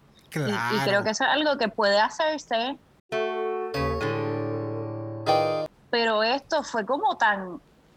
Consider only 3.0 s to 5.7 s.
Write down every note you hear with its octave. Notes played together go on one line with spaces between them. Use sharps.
A3 F#4 A4
D#2 C#3 B4 C#5
A2 D3 G3 G#3
D#3 F4 G#4 B4 D5 G5